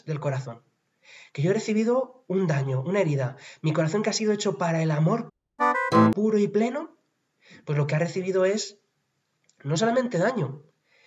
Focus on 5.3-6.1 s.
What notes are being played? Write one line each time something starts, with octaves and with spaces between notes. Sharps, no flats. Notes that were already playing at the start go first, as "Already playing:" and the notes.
B3 D4 D5
B4 C5
A2 E3 G#3 C4 G4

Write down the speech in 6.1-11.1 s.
puro y pleno, pues lo que ha recibido es no solamente daño,